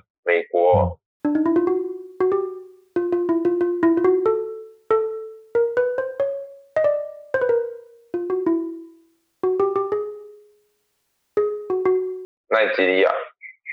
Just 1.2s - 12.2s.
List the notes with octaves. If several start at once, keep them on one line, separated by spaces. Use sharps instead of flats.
D4
D#4
E4
F4
F#4
F#4
G4
F4
F4
E4
F4
F4
E4
F4
F#4
A4
A4
A#4
B4
C5
C#5
D#5
D5
C5
B4
A#4
F4
F#4
E4
F#4
G4
G4
G#4
G#4
F#4
F#4